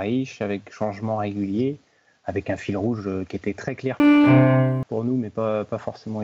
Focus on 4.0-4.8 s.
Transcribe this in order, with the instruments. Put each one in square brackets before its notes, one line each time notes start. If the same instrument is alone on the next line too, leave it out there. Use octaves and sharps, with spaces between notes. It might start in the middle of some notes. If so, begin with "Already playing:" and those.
Already playing: [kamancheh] D4
[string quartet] C3